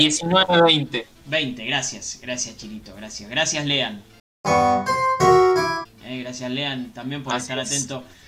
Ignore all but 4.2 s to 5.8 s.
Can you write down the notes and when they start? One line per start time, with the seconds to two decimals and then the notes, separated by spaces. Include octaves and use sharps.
4.45 G2 B3 C#6
4.86 C5 C6
5.20 F#4 A#4 E5 C#6
5.56 E4 D6